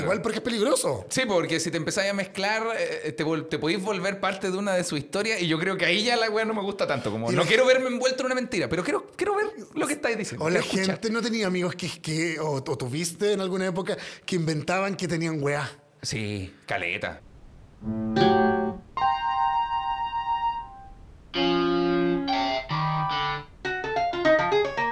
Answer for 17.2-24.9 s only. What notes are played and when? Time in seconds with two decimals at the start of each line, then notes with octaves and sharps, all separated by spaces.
17.85 A2
18.16 F#3 G4
18.97 G5 A#5 C6
21.35 F3 C#4
22.29 E5 G5
22.70 D#3 D5 G5 B5
23.11 D3
23.65 F#4
23.84 A4
23.96 F5
24.13 F4
24.25 D#4
24.39 F3
24.52 G#4
24.65 C#5
24.77 A#3